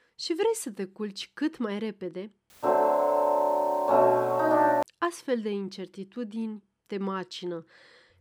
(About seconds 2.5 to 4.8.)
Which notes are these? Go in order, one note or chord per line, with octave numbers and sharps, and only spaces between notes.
D3 F#3 A3 C4
B2 F#3 A3 C#4
D#4
D4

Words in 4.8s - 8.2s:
astfel de incertitudini te macină.